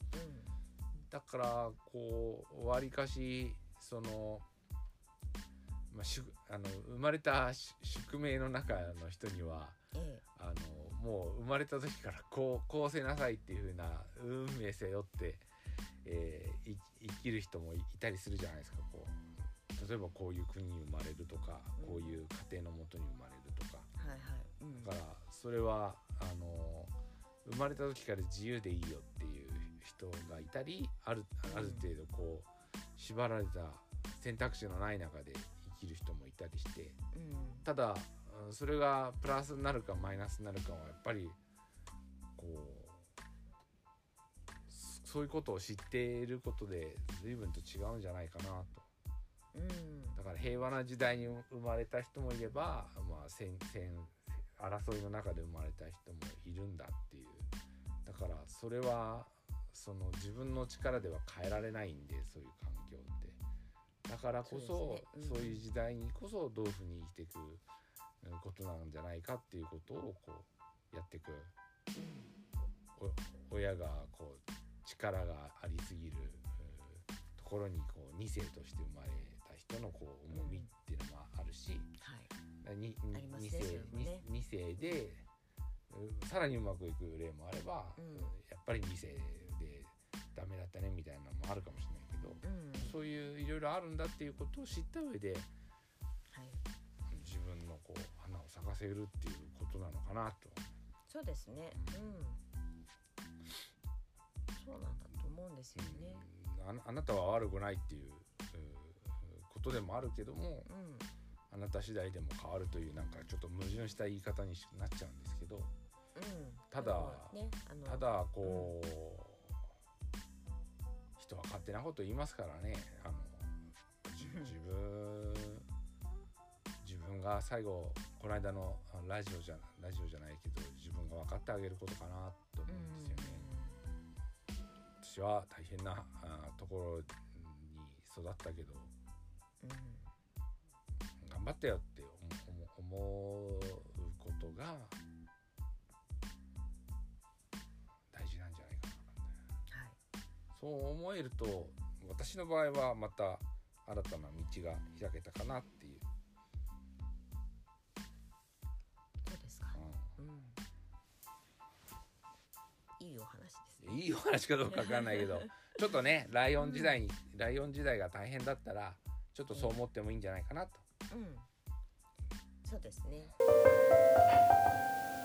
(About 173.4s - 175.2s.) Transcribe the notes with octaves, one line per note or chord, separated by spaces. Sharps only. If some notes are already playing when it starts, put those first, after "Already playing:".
Already playing: A#4 C5
D5
C5
E5
F5
F5
G5
G5